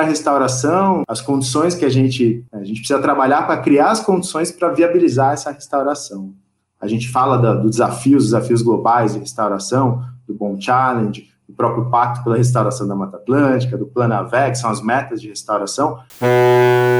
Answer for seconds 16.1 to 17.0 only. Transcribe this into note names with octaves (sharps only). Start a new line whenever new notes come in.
B2